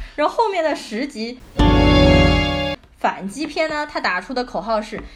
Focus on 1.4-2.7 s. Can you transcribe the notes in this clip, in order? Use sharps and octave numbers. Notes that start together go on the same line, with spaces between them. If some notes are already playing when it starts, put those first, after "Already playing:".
G#1 E2 D3 F#3 D4 C#5 F5 G#5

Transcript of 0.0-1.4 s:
然后后面的十集